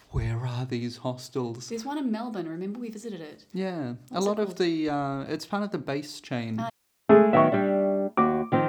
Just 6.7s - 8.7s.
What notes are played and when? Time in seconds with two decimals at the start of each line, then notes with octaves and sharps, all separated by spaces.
7.09 G#3 A3 G#4
7.33 D#3 F#3 B3 E5 C#6
7.52 G3 D4
8.17 D#2 F#4 D6
8.52 D#3 F3 C4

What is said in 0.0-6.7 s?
"Where are these hostels?" There's one in Melbourne. Remember we visited it. Yeah, a What's it lot of the uh, it's part of the base chain, Ah,